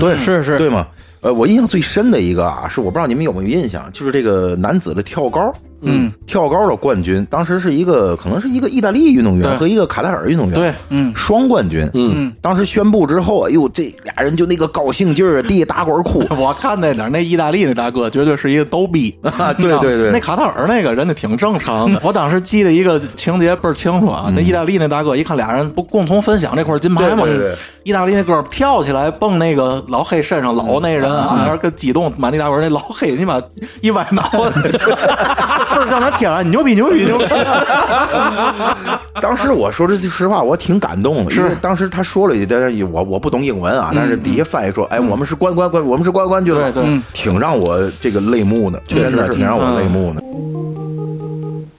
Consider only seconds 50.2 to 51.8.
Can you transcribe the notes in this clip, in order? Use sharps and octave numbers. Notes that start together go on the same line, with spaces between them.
C4
D#3 C#4
F4
D#3 G4
G#4
D#3 G#4
G#4